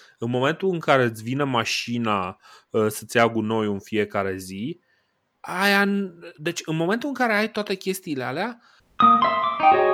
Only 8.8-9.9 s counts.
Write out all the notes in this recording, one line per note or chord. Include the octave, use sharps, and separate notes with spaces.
A#3 D#6
E5 C6
D6
D#4 G5
F#4 G#4 C#5 D#5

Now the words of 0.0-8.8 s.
în momentul în care îți vine mașina uh, să-ți ia gunoi în fiecare zi, aia, deci în momentul în care ai toate chestiile alea,